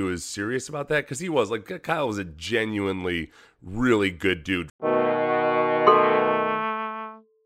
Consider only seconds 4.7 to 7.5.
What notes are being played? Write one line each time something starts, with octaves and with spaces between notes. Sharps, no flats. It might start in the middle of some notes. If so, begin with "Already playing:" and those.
B2 D#3 A3
F#4
A3 A4 C6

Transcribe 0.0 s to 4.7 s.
was serious about that because he was like Kyle was a genuinely really good dude.